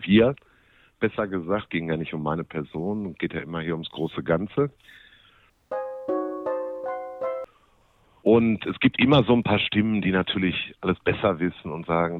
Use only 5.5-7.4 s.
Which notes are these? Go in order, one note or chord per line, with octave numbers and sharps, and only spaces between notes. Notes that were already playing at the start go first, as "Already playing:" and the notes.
C5 D#5 G#5
D#4 F#4 C#5
C5 D#5 A5
C5 F#5 C6
C5 E5 C6